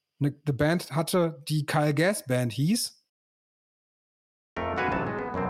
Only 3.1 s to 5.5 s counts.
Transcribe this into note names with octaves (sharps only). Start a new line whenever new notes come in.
F2 A3 A#4
D3 B3 F#4 B4 F5 G#5
A1 C3 F#3 A5
G#3
B3
F#2 B2 F#3 C4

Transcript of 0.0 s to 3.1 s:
eine, eine Band hatte, die Kyle Gas Band hieß.